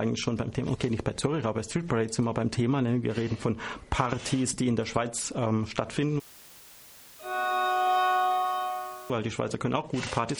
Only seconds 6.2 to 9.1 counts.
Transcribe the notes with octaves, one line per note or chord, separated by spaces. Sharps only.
F#4 D#5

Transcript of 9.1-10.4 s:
weil die Schweizer können auch gute Partys